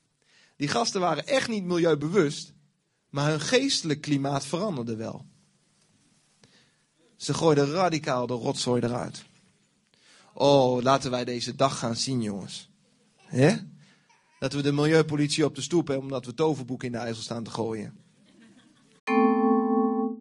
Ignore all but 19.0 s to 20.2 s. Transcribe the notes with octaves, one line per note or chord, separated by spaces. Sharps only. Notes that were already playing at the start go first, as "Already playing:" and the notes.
A3 B3 C4 A4 G5 C#6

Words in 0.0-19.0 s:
Die gasten waren echt niet milieubewust, maar hun geestelijk klimaat veranderde wel. Ze gooiden radicaal de rotzooi eruit. Oh, laten wij deze dag gaan zien, jongens. He? Dat we de milieupolitie op de stoep hebben omdat we toverboeken in de IJssel staan te gooien.